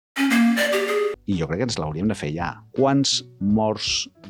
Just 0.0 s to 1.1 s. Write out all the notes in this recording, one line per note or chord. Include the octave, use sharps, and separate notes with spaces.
C#4
A#3
D5
G4
G#4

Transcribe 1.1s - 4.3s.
I jo crec que ens l'hauríem de fer ja. Quants morts